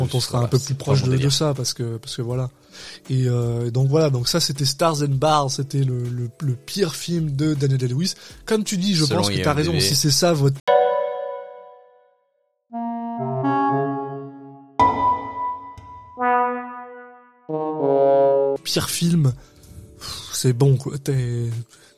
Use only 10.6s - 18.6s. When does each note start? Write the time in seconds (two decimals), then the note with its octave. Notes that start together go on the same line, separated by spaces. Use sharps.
10.68 B4 C#5 D5 F#5 B5
12.73 A#3
13.19 C3
13.43 C#4
13.71 C#3
14.79 B5
16.19 B3
17.49 D#3
17.80 C#3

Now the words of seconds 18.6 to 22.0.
pire film, c'est bon quoi. T'es